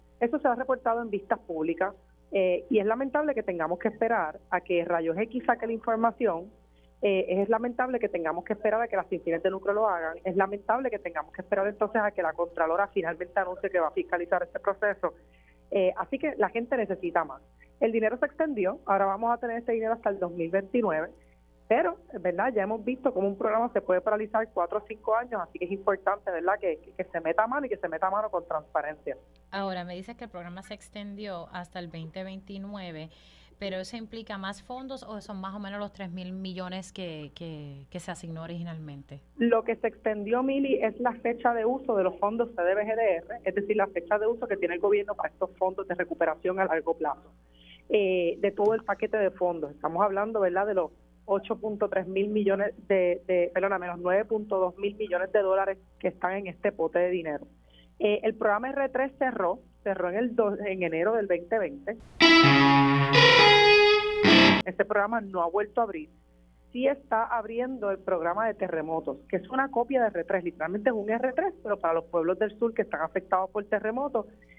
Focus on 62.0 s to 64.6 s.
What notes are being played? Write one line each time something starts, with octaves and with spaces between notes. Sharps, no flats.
E4
C#3
A#4 B4
G#4
G2 E4